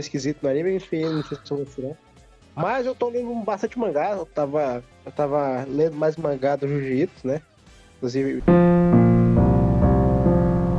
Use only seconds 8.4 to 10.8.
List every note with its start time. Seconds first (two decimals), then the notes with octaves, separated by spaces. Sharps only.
8.48 F3
8.93 A#2
9.36 C2
9.82 C2
10.26 F3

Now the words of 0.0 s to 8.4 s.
esquisitos no anime, enfim, não sei se eu vou tirar. Mas eu tô lendo bastante mangá, eu tava, eu tava lendo mais mangá do Jiu-Jitsu, né? Inclusive